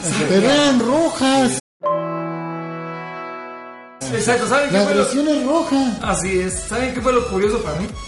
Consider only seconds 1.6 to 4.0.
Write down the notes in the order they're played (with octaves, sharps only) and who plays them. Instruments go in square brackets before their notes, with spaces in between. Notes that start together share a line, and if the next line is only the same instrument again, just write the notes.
[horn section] B2 F#3 E4 [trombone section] E3 [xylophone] D5 C6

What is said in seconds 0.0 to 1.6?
Pero eran rojas.